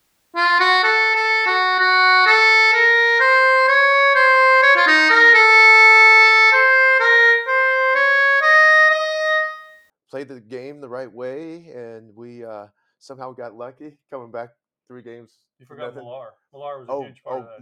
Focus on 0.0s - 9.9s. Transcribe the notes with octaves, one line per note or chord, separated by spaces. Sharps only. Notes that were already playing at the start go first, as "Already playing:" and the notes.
F4
F#4
A4
A4
F#4
F#4
A4
A#4
C5
C#5
C5
C#5
F4
D#4
A#4
A4
C5
A#4
C5
C#5
D#5
D#5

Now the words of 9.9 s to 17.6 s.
played the game the right way, and we uh, somehow got lucky coming back three games. You forgot nothing. Millar. Millar was a Oh, huge part oh, of that.